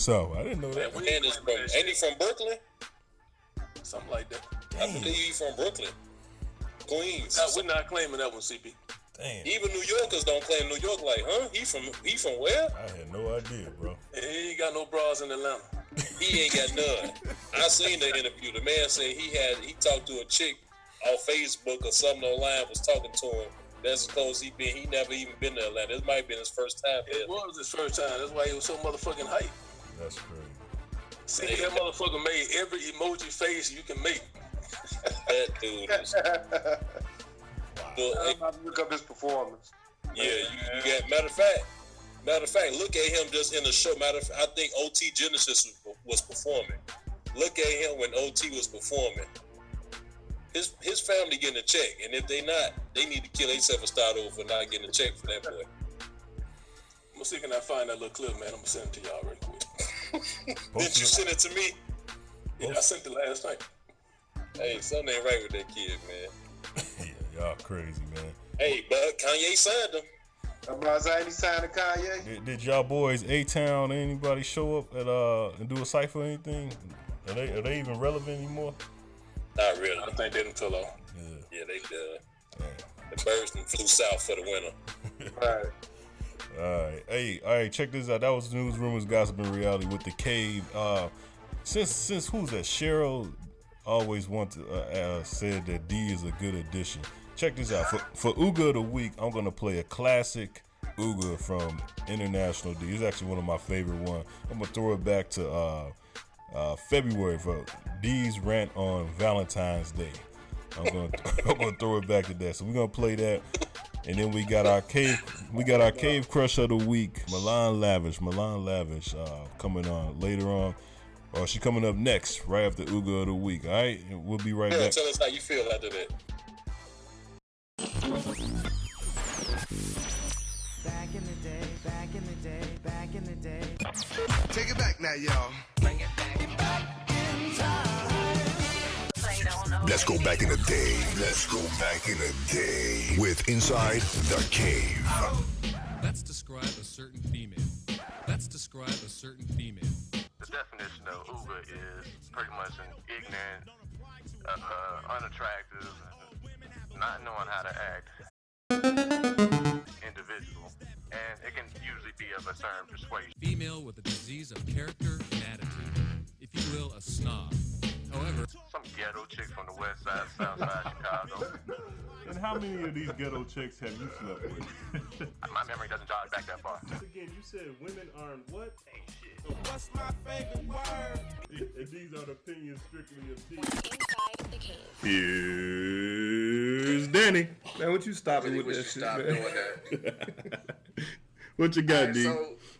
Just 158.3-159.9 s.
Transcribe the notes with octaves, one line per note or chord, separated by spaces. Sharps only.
B3
C4
C#4
D4
B3
G#3
D3
D3